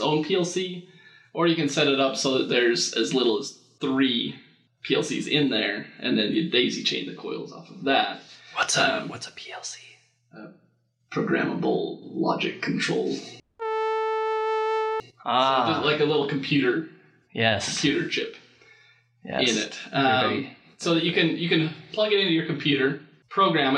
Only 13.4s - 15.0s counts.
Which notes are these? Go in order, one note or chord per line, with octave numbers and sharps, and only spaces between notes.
A4